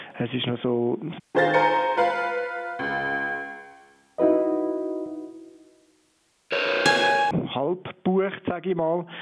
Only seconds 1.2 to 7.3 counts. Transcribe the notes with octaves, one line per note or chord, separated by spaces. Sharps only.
D#3 G#4 C5 F5 A6 A#6
C5 G#5 A#5 C#7
F4 B4 F5
C#2
D#4 E4 F#4 B4 D#5
A#4 B4 C#5
G#5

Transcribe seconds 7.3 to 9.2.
halb bucht, sage ich mal.